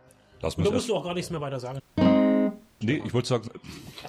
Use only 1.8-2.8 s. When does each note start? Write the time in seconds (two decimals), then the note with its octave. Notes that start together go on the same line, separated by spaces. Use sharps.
1.97 D#4
2.01 C4
2.05 G#3